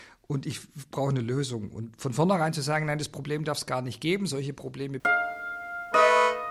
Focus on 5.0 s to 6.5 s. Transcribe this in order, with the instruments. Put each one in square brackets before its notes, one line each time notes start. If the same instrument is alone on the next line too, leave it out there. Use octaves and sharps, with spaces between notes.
[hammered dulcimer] F5
[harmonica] A3 B4 [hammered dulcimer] D#5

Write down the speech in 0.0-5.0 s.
und ich brauche eine Lösung. Und von vornherein zu sagen, nein, das Problem darf es gar nicht geben, solche Probleme